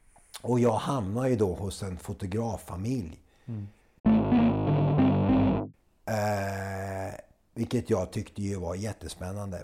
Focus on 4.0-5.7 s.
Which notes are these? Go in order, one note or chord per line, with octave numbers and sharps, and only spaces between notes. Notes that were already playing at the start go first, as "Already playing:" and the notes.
G#1 A3
B3
G#1 A#3
D3
G2 C4
G#1 C4